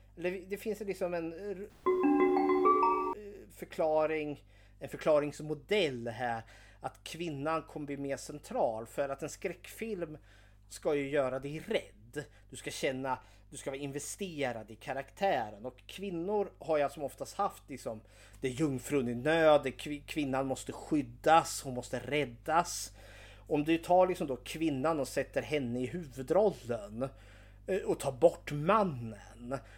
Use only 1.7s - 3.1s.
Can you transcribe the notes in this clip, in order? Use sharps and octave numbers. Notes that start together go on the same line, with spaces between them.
F#4
D4
F#4
G5
F#4
G#4
A#5